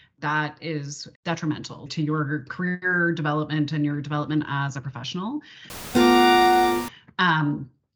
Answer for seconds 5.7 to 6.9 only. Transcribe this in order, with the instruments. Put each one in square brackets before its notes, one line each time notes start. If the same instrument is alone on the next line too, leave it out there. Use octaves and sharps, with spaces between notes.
[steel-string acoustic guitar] A3 F4 D5 [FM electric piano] B3 [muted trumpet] F#5 [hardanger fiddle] A#5 D6